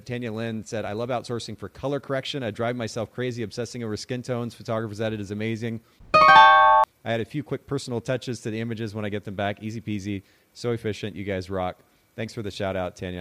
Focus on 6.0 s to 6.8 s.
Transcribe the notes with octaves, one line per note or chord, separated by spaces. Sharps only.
D#5
C#6
G5
A5